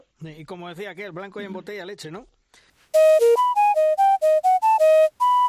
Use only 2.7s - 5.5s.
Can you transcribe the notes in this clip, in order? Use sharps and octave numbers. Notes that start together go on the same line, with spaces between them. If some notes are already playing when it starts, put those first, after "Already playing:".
D#5
A#4
B5
G#5
D#5
G5
D#5
F#5
A5
D#5
B5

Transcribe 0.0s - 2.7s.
Y como decía aquel, blanco y en botella leche, ¿no?